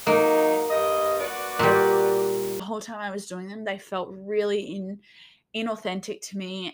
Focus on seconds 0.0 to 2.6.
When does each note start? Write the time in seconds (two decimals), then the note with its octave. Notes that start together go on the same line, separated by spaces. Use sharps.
0.07 F#3 G#3 A#3 D#4
0.70 G2 D#5
1.20 F#4 B4 D5
1.59 A#2 G3